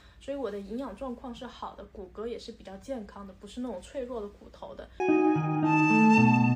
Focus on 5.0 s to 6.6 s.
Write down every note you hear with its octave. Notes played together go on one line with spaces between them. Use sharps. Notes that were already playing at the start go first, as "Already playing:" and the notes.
Already playing: F#4 G#5
D#4
D#3
D#4 A5
A3
B2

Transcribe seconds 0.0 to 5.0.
所以我的营养状况是好的，骨骼也是比较健康的，不是那种脆弱的骨头的。